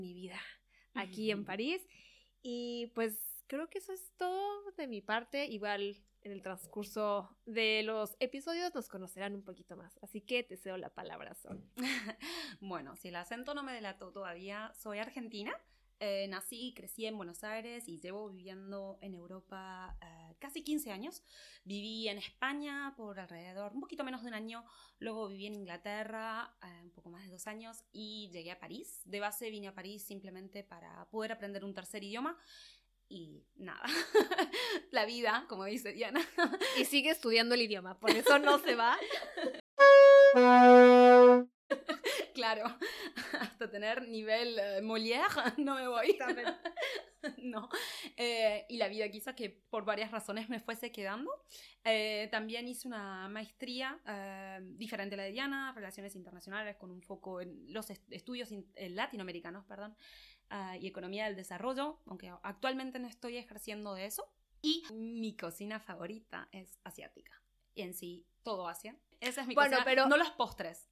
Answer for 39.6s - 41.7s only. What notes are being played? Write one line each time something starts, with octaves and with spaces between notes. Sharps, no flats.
C#5
B3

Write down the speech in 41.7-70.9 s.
claro, hasta tener nivel eh, Molière no me voy. no. Eh, y la vida quizá que por varias razones me fuese quedando. Eh, también hice una maestría eh, diferente a la de Diana, Relaciones Internacionales, con un foco en los est- estudios eh, latinoamericanos, perdón, ah, y Economía del Desarrollo, aunque actualmente no estoy ejerciendo de eso. Y mi cocina favorita es asiática. Y en sí, todo Asia. Esa es mi Bueno, cocina. pero- No los postres.